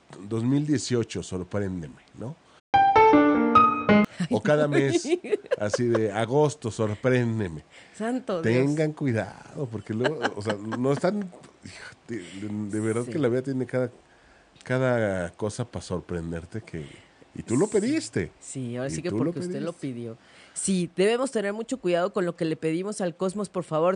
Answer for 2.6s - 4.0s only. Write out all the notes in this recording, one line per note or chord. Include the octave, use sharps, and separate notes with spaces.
G5
A4
D4
A#3
D#6
G#3